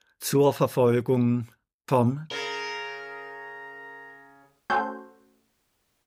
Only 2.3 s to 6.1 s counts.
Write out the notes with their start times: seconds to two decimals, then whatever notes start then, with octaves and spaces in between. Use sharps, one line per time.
2.31 C#3 A#4 A#5
4.70 A3 C#4 F#4 A4 C5 G6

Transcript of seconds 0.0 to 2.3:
zur Verfolgung vom